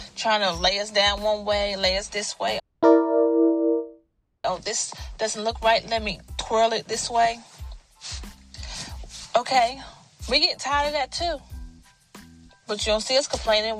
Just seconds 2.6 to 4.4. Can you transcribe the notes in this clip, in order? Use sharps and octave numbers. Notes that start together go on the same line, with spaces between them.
E4 A#4 D5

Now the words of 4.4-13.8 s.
Oh, this doesn't look right. Let me twirl it this way. Okay, we get tired of that too. But you don't see us complaining.